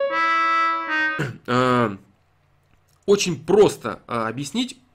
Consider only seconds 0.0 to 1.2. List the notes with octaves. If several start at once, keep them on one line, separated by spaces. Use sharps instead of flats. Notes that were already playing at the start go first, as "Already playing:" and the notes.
Already playing: C#5
E4
D#4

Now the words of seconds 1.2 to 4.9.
э, очень просто э, объяснить,